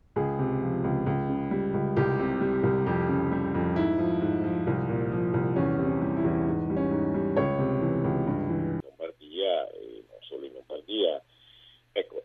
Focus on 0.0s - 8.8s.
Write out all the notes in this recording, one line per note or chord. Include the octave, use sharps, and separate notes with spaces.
C#2 G#4
C3
F3
C#2
C#2
C#3
G3
C#2
C2 G4
C3
G3
C2
F2 G4
C#3
G3
F2
G#2 E4
F3
G#2
F3
C2
A#2
F3
C2
E2 C#4
C3
C#4
G3
E4
E2
G#2
G3
C#4
G#2
G3
C#2 C#5
C3
E3
C#2
G2
E3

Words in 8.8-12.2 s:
Lombardia e non solo in Lombardia. Ecco,